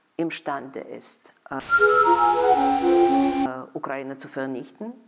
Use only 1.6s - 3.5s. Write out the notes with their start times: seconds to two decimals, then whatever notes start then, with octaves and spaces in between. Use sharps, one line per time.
1.70 F6
1.78 G#4 B4
1.87 E6
2.05 F4 A#5
2.17 G#5
2.30 G#4 B4
2.43 F#5
2.55 C#4 G5
2.81 F4 A4 C5
3.08 C#4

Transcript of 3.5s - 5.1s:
Ukraine zu vernichten,